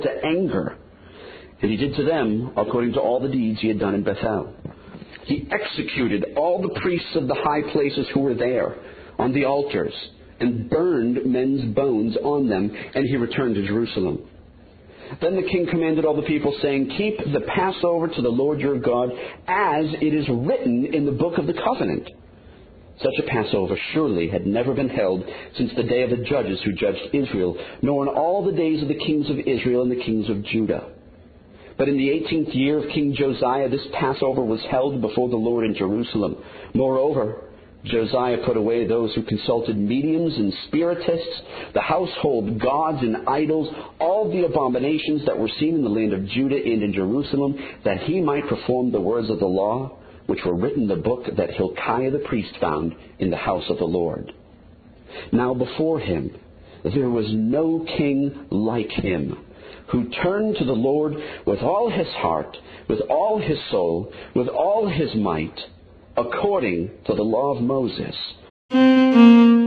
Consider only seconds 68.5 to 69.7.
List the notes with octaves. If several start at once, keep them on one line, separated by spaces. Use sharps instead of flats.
C4
A#3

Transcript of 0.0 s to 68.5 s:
to anger. And he did to them according to all the deeds he had done in Bethel. He executed all the priests of the high places who were there on the altars and burned men's bones on them, and he returned to Jerusalem. Then the king commanded all the people, saying, Keep the Passover to the Lord your God, as it is written in the book of the covenant. Such a Passover surely had never been held since the day of the judges who judged Israel, nor in all the days of the kings of Israel and the kings of Judah. But in the eighteenth year of King Josiah, this Passover was held before the Lord in Jerusalem. Moreover, Josiah put away those who consulted mediums and spiritists, the household gods and idols, all the abominations that were seen in the land of Judah and in Jerusalem, that he might perform the words of the law, which were written in the book that Hilkiah the priest found in the house of the Lord. Now before him there was no king like him, who turned to the Lord with all his heart, with all his soul, with all his might, according to the law of Moses,